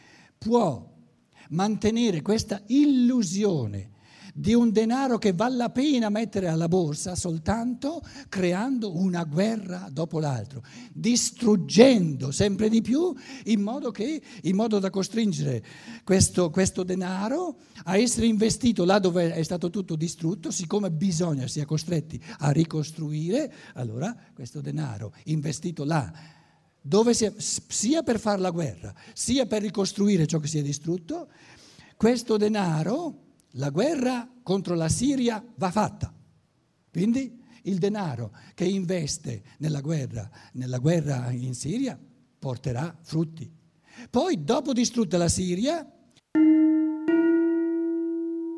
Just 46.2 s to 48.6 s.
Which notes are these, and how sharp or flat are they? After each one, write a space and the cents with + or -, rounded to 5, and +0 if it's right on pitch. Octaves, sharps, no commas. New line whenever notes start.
D#4 +15
E4 +15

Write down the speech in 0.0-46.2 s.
può mantenere questa illusione di un denaro che vale la pena mettere alla borsa soltanto creando una guerra dopo l'altro, distruggendo sempre di più in modo, che, in modo da costringere questo, questo denaro a essere investito là dove è stato tutto distrutto, siccome bisogna sia costretti a ricostruire, allora questo denaro investito là dove sia, sia per fare la guerra, sia per ricostruire ciò che si è distrutto, questo denaro la guerra contro la Siria va fatta. Quindi il denaro che investe nella guerra, nella guerra in Siria porterà frutti. Poi, dopo distrutta la Siria,